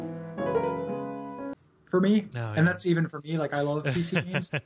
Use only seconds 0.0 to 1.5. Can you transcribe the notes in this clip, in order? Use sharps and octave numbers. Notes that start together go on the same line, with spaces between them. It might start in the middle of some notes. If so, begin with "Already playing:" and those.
Already playing: G#2 E3 B3
F#2 C#3 E3 G#3 C#5
B4
A#4
B4
C#3 G#3 B3
C#4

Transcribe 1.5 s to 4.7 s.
for me, Oh, yeah. and that's even for me. Like I love PC games.